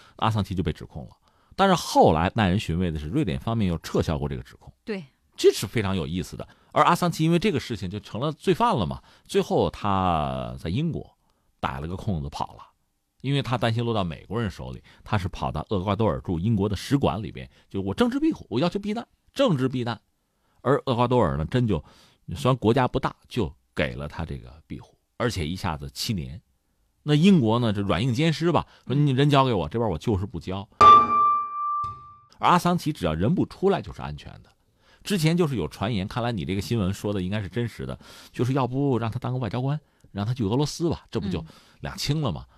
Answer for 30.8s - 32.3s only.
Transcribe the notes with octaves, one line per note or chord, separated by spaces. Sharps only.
D6